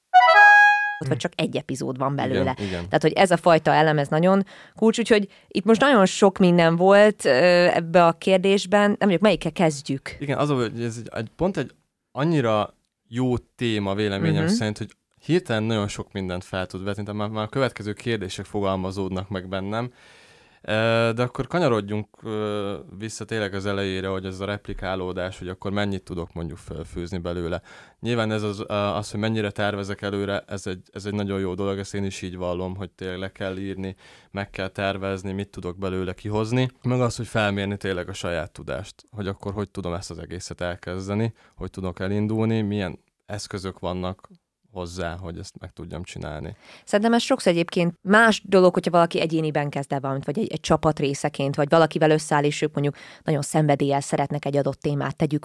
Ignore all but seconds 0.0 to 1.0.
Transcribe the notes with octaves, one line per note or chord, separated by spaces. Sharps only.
F#5
B5
E5
G#5